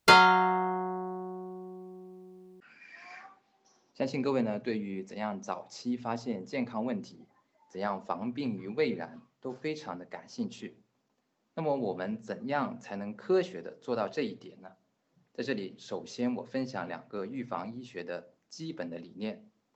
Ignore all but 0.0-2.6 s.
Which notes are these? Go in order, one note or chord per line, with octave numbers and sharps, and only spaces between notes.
F#3 D#5 F5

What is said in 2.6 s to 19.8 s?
相信各位呢，对于怎样早期发现健康问题，怎样防病于未然，都非常的感兴趣。那么我们怎样才能科学的做到这一点呢？在这里，首先我分享两个预防医学的基本的理念。